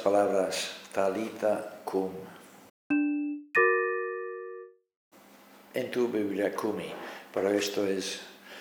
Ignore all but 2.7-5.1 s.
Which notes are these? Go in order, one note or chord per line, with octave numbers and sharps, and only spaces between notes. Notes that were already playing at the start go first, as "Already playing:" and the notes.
D4 E7
F#4 A#4 D6 A6 A#6 D#7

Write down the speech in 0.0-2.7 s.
palabras, talita cum,